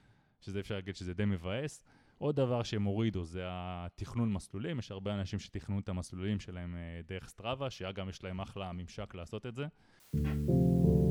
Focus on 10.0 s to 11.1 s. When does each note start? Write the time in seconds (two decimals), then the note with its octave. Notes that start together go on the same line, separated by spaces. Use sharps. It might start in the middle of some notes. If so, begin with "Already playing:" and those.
10.13 D2
10.48 C3 F3 C4
10.84 D2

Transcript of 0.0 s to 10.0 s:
שזה אפשר להגיד שזה די מבאס. עוד דבר שהם הורידו זה התכנון מסלולים, יש הרבה אנשים שתכננו את המסלולים שלהם uh, דרך סטראבה, שאגב יש להם אחלה ממשק לעשות את זה.